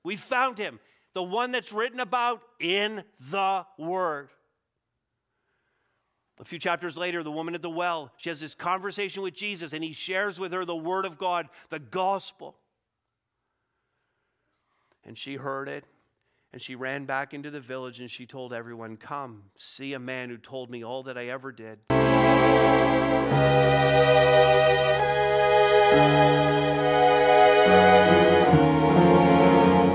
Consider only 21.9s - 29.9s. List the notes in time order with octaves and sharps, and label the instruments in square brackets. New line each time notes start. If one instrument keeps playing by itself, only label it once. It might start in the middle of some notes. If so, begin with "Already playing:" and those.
Already playing: [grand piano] C2 C3 [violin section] A3 C#4 E4 G4 C5
[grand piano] C#2 C#3 [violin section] G4 B4 D#5
[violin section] G#4 B4 D#5 G#5
[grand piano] D2 D3
[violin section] G#4 B4 D#5 F#5
[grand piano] F#2 F#3
E3
F2 F3
D3
[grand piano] D#2 D#3 [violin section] A3 C#4 F4 A#4
[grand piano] F#3
F2 F3
F#3
F3
F#2 F#3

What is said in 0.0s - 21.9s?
We found him, the one that's written about in the Word. A few chapters later, the woman at the well, she has this conversation with Jesus, and he shares with her the Word of God, the gospel. And she heard it, and she ran back into the village and she told everyone, Come, see a man who told me all that I ever did.